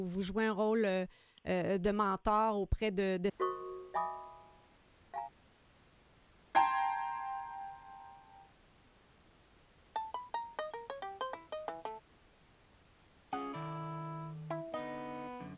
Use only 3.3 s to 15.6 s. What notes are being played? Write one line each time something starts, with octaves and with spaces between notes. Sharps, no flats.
F#4 A#4 C5 D#5 C#6 D#6
D#5 E5 G#5 B5 D6 D#6
F5 G#5 A#5
G5 A5 A#5 C6 G#6
A5
B5
A#5
D#5
A#4
C#5
G4
C5
E4
D#5
E3
A3
C#4 F4 G#4 F#5
D#3 E4 A4 D5
E4
D3 B3 D#4 D#5
F#2 D3